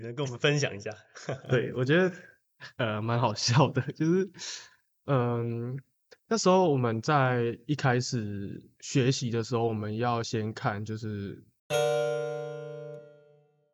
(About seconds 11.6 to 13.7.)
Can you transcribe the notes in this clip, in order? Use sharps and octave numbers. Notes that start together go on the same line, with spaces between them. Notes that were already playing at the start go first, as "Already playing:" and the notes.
D3 A#4